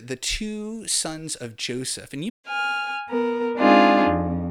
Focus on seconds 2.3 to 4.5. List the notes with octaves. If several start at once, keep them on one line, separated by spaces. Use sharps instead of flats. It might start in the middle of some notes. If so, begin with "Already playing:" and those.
G#5 F6
B3 A#4
G#3 C4 D4 D#4 F4 G#4
F2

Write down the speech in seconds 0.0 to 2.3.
the two sons of Joseph, and you